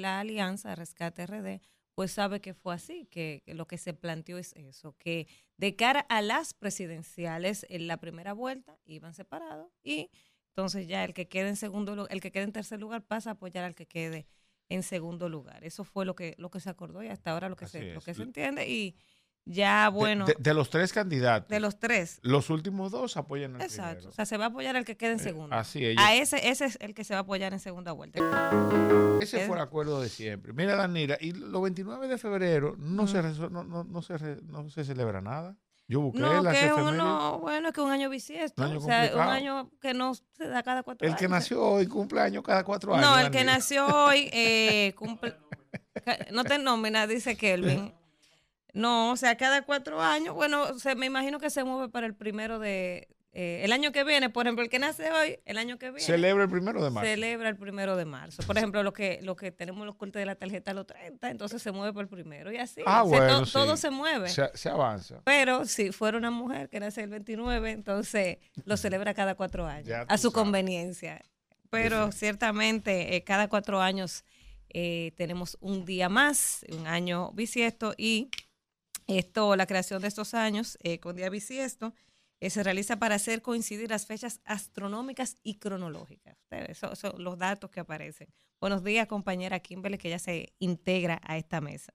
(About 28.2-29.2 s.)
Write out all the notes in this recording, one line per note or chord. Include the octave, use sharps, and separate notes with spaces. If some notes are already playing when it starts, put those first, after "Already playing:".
Already playing: E3 B4 C#5
C#4 E4
G#2
G#3 E4
G#2 G#4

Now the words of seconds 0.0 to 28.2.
la alianza de rescate RD, pues sabe que fue así, que, lo que se planteó es eso, que de cara a las presidenciales en la primera vuelta iban separados y entonces ya el que quede en segundo el que quede en tercer lugar pasa a apoyar al que quede en segundo lugar. Eso fue lo que, lo que se acordó y hasta ahora lo que, se, lo que se entiende. Y ya, bueno. De, los tres candidatos. De los tres. Los últimos dos apoyan al Exacto. O sea, se va a apoyar al que quede en eh, segundo. así es. A ese, ese es el que se va a apoyar en segunda vuelta.